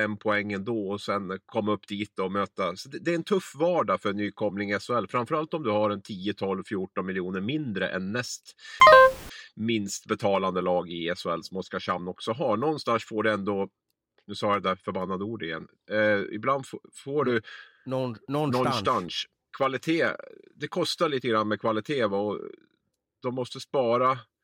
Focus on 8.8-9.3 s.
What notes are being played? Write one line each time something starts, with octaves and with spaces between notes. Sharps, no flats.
C6
D#5
C5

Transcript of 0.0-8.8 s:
en poäng ändå och sen komma upp dit och möta. Så det, det är en tuff vardag för en nykomling i SHL. Framförallt om du har en 10, 12, 14 miljoner mindre än näst